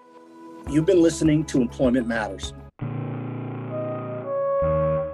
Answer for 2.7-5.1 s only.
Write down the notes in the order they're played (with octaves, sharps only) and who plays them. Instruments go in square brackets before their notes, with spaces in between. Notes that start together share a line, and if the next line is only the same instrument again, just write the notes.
[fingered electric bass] A#2 D3
[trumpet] D#5
C#5
[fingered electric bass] D#2